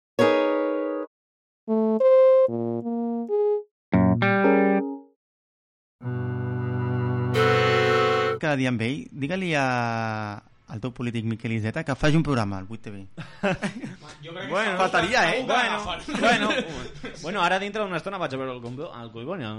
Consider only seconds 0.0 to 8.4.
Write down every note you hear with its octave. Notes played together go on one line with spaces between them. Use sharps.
D#4 G#4 A#4 B4 C#5
A3
C5
A#2
A#3
G#4
F#2 A#2
G3
C#4 G#4 A#4
G2 B2
B3 C4 F#4 A4